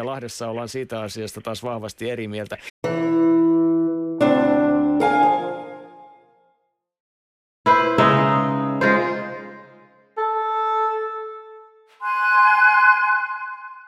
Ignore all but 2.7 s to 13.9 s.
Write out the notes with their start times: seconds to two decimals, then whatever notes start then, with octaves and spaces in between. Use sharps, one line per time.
2.84 E3
4.21 D2 C4 D4
5.00 A#4 F5 G#5
5.23 F3
7.66 E4 B4 C5
7.98 C#3 G#3 D#4 E5
8.81 G#3 F4 C5
10.18 A4
12.03 G#5 C6 F#6